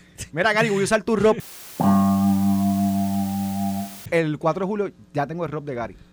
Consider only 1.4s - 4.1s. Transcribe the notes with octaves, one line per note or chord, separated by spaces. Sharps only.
E2 G2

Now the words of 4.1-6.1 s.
El 4 de julio ya tengo el rob de Gary.